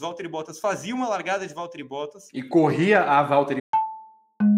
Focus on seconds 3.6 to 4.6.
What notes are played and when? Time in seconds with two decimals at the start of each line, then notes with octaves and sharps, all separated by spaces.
3.73 A5
4.40 G#3